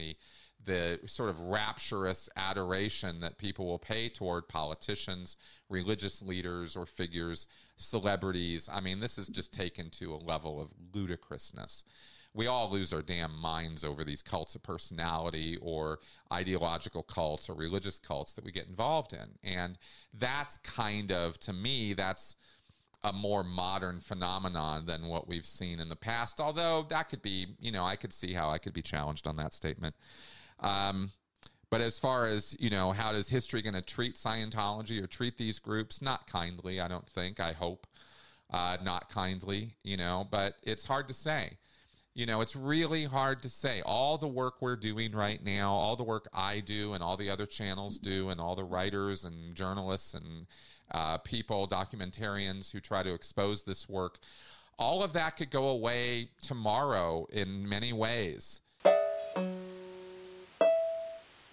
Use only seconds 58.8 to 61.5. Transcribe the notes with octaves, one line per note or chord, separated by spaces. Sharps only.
G#4 D5 E5 F#5
F#3
E5